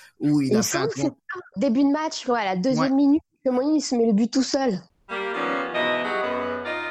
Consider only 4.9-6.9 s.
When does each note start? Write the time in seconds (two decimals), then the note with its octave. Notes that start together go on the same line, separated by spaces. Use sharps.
5.09 G3 A#3
5.35 D#3 F3 G3 A#3 B3 C#4
5.73 G#2 B2 E3 E4 D#5
6.04 F#3 G3 F#4 G#4
6.22 F#2 B3
6.65 D#4 F4 A#4 D5 D#5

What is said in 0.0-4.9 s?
où il, a fait un début de match, ouais, à la deuxième minute, il se met le but tout seul.